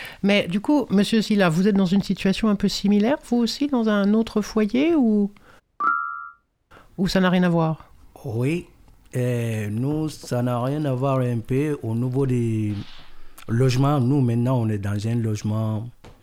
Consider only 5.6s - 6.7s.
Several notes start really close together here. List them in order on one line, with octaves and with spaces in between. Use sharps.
D6 E6 F6